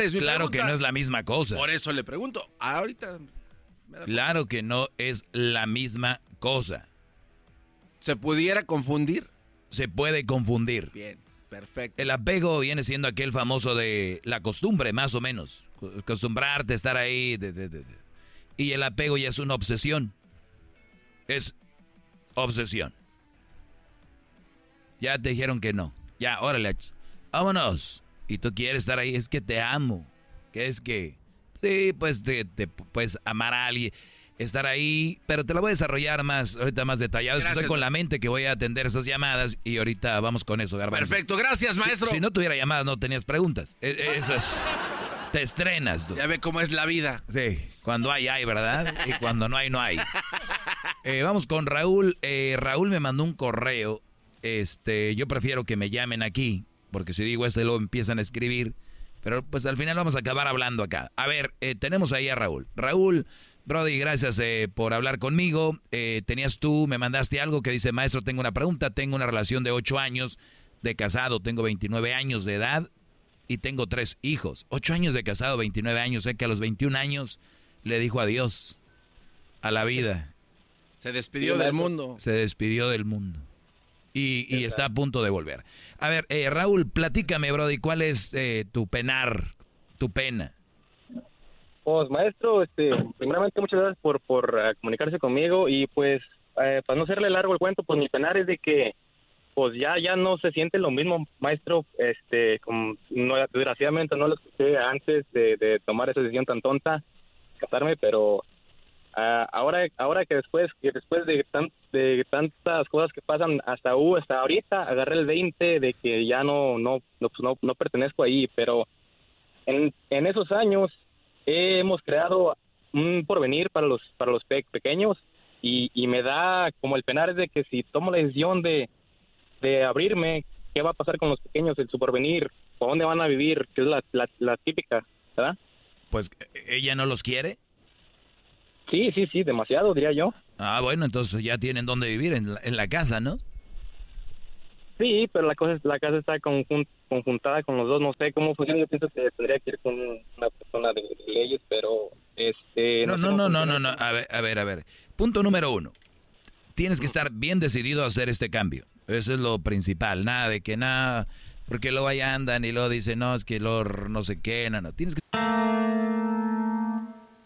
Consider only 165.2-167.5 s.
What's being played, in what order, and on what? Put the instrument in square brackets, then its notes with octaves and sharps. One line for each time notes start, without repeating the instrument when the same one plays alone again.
[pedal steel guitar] A3 A#3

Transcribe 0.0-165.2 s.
es mi Claro pregunta. que no es la misma cosa. Por eso le pregunto. Ahorita. Claro que no es la misma cosa. ¿Se pudiera confundir? Se puede confundir. Bien, perfecto. El apego viene siendo aquel famoso de la costumbre, más o menos. Acostumbrarte a estar ahí. de- de- de- de. Y el apego ya es una obsesión. Es obsesión. Ya te dijeron que no. Ya, órale, vámonos. Y tú quieres estar ahí, es que te amo. Que es que, sí, pues te, te puedes amar a alguien, estar ahí, pero te lo voy a desarrollar más, ahorita más detallado. Es que estoy con la mente que voy a atender esas llamadas y ahorita vamos con eso, Garbanzo. Perfecto, gracias, maestro. Si, no tuviera llamadas, no tenías preguntas. E- e- Esas. Te estrenas, tú. Ya ve cómo es la vida. Sí, cuando hay, hay, ¿verdad? Y cuando no hay, no hay. Eh, vamos con Raúl. Eh, Raúl me mandó un correo. Este, yo prefiero que me llamen aquí, porque si digo este, lo empiezan a escribir Pero pues al final vamos a acabar hablando acá. A ver, eh, tenemos ahí a Raúl. Raúl, Brody, gracias eh, por hablar conmigo. Eh, tenías tú, me mandaste algo que dice, maestro, tengo una pregunta. Tengo una relación de 8 años de casado, tengo 29 años de edad y tengo tres hijos. 8 años de casado, 29 años. Sé que a los 21 años le dijo adiós a la vida. Se despidió del mundo. Se despidió del mundo. Y, y está a punto de volver. A ver, eh, Raúl, platícame, Brody, ¿cuál es eh, tu penar, tu pena? Pues maestro, este, primeramente muchas gracias por, por eh, comunicarse conmigo y pues eh, para no hacerle largo el cuento, pues mi penar es de que pues ya ya no se siente lo mismo, maestro, este, como no, desgraciadamente no lo escuché antes de, de tomar esa decisión tan tonta, casarme, pero ah, ahora ahora que después que después de tan, de tantas cosas que pasan hasta uh, hasta ahorita agarré el 20 de que ya no no no, pues, no, pertenezco ahí, pero en, en esos años hemos creado un porvenir para los para los pe- pequeños y, me da como el penar de que si tomo la decisión de, de abrirme, ¿qué va a pasar con los pequeños, el su porvenir? ¿Por dónde van a vivir? Que es la, la, la típica, ¿verdad? Pues, ¿ella no los quiere? Sí, sí, sí, demasiado, diría yo. Ah, bueno, entonces ya tienen dónde vivir, en la, en la casa, ¿no? Sí, pero la cosa es, la casa está conjun- conjuntada con los dos, no sé cómo funciona, yo pienso que tendría que ir con una persona de, de leyes, pero este... No, no, no, no, no, no. A ver, a ver, a ver. Punto número uno. Tienes que estar bien decidido a hacer este cambio. Eso es lo principal. Nada de que nada, porque luego ahí andan y luego dicen, no, es que lo no sé qué, no, no. Tienes que